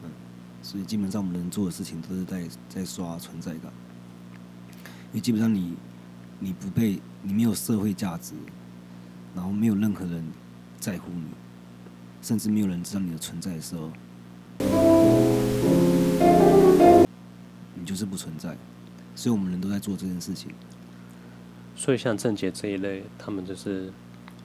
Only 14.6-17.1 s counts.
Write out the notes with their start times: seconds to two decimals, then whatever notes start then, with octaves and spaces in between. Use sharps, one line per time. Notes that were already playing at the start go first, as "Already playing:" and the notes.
Already playing: G2 D3 G3 C4
14.72 E4
15.01 B2 G#3 C4
15.61 C#3 F3 G#3 C4
16.20 F2 D3 F3 G#3 F4
16.40 G4
16.61 F#4
16.80 G2 E3 G#3 C4 F4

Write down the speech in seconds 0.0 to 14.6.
所以基本上我们能做的事情都是在在刷存在感，因为基本上你你不被你没有社会价值，然后没有任何人在乎你，甚至没有人知道你的存在的时候，